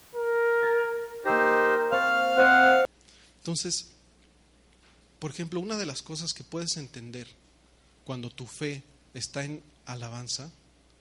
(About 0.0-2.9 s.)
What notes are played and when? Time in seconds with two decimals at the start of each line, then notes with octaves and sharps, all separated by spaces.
0.15 A#4
0.62 G#6 A6
1.25 A#3 D#4 G4 A#4 C5 E6 A#6
1.92 C4 F5 C#6 F6 A6
2.37 C4 C5 D#5 F#5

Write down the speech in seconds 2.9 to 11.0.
Entonces, por ejemplo, una de las cosas que puedes entender cuando tu fe está en alabanza